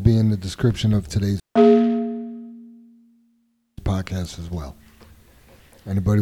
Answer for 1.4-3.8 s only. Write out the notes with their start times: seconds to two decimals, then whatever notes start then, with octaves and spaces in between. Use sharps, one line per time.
1.56 A#3 G#4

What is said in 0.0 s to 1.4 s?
be in the description of today's